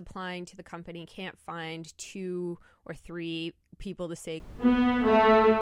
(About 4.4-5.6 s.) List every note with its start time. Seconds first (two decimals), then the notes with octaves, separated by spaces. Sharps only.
4.61 B3
5.05 A3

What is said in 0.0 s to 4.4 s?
applying to the company can't find two or three people to say